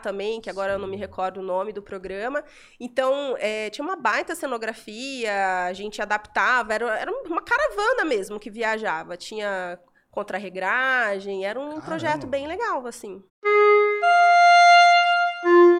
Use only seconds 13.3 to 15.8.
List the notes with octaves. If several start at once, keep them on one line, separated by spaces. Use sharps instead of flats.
G#4
F5
F4